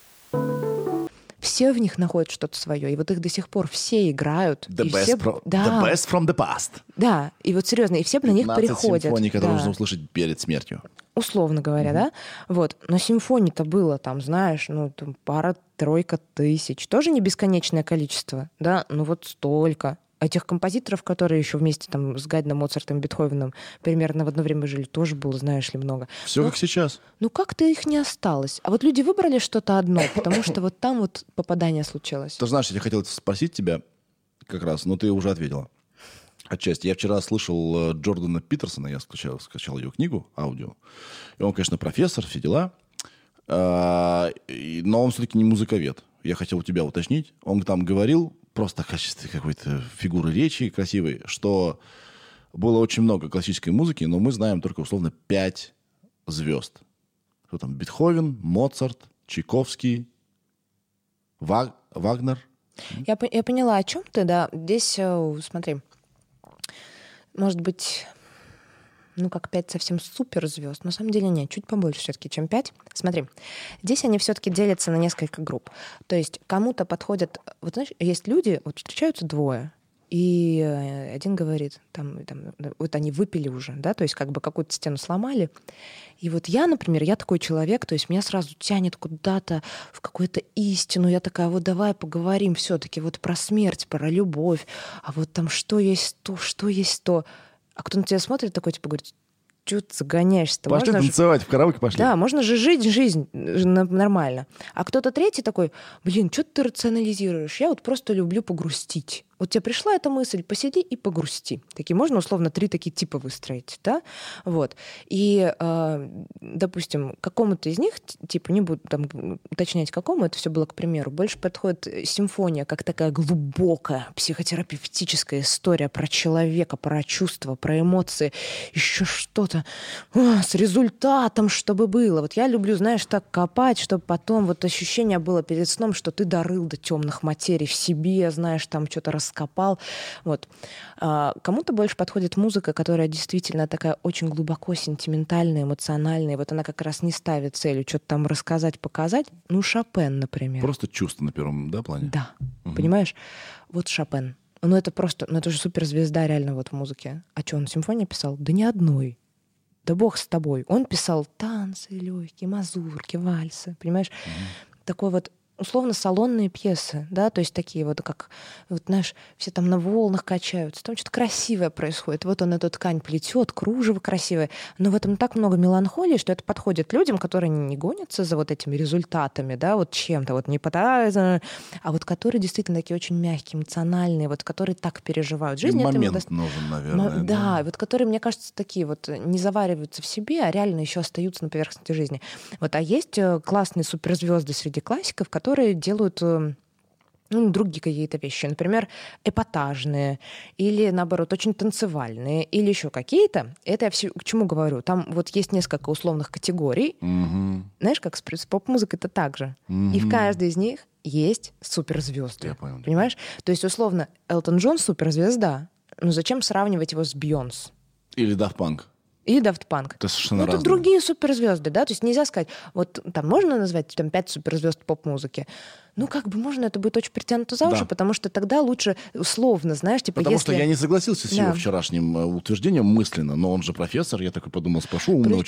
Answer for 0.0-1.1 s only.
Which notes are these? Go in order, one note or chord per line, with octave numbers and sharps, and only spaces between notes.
D3 A3 C4 B4
B4
A4
G4
F#4
E4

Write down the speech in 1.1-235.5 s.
все в них находят что-то свое, и вот их до сих пор все играют. The, и best, все... pro- да, the best from the past. да, и вот серьезно, и все на них 15 приходят. симфоний, которые да. нужно услышать перед смертью. условно говоря, да, вот, но симфоний-то было там, знаешь, ну, там пара-тройка тысяч, тоже не бесконечное количество, да, ну вот столько. А Этих композиторов, которые еще вместе там с Гайдном, Моцартом, Бетховеном примерно в одно время жили, тоже было, знаешь ли, много. Все Ну, как сейчас. Ну как-то их не осталось. А вот люди выбрали что-то одно, потому что вот там вот попадание случилось. Ты знаешь, я хотел спросить тебя как раз, но ты уже ответила. Отчасти. Я вчера слышал э, Джордана Питерсона, я скачал, скачал ее книгу, аудио. И он, конечно, профессор, все дела. А, Но он все-таки не музыковед. Я хотел у тебя уточнить. Он там говорил, просто в качестве какой-то фигуры речи красивой, что было очень много классической музыки, но мы знаем только условно пять звезд. Кто там? Бетховен, Моцарт, Чайковский, Ва- Вагнер. Я, я поняла, о чем ты, да. Здесь, э, смотри, может быть, ну, как пять совсем суперзвезд. На самом деле нет, чуть побольше все-таки, чем пять. Смотри, здесь они все-таки делятся на несколько групп. То есть кому-то подходят... Вот знаешь, есть люди, вот встречаются двое, и э, один говорит, там, там, вот они выпили уже, да, то есть как бы какую-то стену сломали. И вот я, например, я такой человек, то есть меня сразу тянет куда-то в какую-то истину. Я такая, вот давай поговорим все-таки вот про смерть, про любовь, а вот там что есть то, что есть то. А кто на тебя смотрит, такой типа говорит, что ты загоняешься-то? Пошли Можно же- танцевать, в караоке пошли. да, можно же жить жизнь э, нормально. А кто-то третий такой, блин, что ты рационализируешь? Я вот просто люблю погрустить. Вот тебе пришла эта мысль, посиди и погрусти. Такие можно условно три такие типа выстроить, да? Вот. И, э, допустим, какому-то из них, типа, не буду там уточнять какому, это все было к примеру, больше подходит э, симфония, как такая глубокая психотерапевтическая история про человека, про чувства, про эмоции, еще что-то а, с результатом, чтобы было. Вот я люблю, знаешь, так копать, чтобы потом вот ощущение было перед сном, что ты дорыл до темных материй в себе, знаешь, там что-то раскопал. Вот. А, Кому-то больше подходит музыка, которая действительно такая очень глубоко сентиментальная, эмоциональная. Вот она как раз не ставит целью что-то там рассказать, показать. Ну, Шопен, например. Просто чувство на первом да, плане. Да, понимаешь? Вот Шопен. Ну, это просто, ну, это же суперзвезда реально вот в музыке. А что, он симфонии писал? Да ни одной. Да бог с тобой. Он писал танцы легкие, мазурки, вальсы, понимаешь? Такой вот условно салонные пьесы, да, то есть такие вот, как, вот, знаешь, все там на волнах качаются, там что-то красивое происходит. Вот он эту ткань плетет, кружево красивое, но в этом так много меланхолии, что это подходит людям, которые не гонятся за вот этими результатами, да, вот чем-то, вот не пытаются, а вот которые действительно такие очень мягкие, эмоциональные, вот которые так переживают И жизнь. это им момент даст- нужен, наверное. да, вот которые, мне кажется, такие вот не завариваются в себе, а реально еще остаются на поверхности жизни. Вот, а есть э, классные суперзвезды среди классиков, которые делают э, ну, другие какие-то вещи, например, эпатажные или, наоборот, очень танцевальные или еще какие-то. Это я все к чему говорю? Там вот есть несколько условных категорий. Мгм. Знаешь, как с, с поп-музыкой это так же. И в каждой из них есть суперзвезды. Я понял. Понимаешь? То есть, условно, Элтон Джон суперзвезда. Ну зачем сравнивать его с Бейонс? Или Daft Punk. И Daft Punk. Это совершенно ну, разные. другие суперзвезды, да? То есть нельзя сказать, вот там можно назвать там пять суперзвезд поп-музыки. Ну, как бы можно, это будет очень притянуто за уши, Да. потому что тогда лучше условно, знаешь, типа, Потому если... что я не согласился с Да. его вчерашним э, утверждением мысленно, но он же профессор, я такой подумал, спрошу умного При-